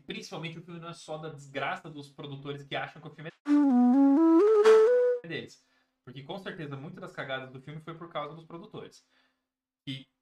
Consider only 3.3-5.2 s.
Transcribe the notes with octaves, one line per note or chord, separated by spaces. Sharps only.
D4
C#4
B3
C#4
E4
G#4
A4
G#4
A4
B4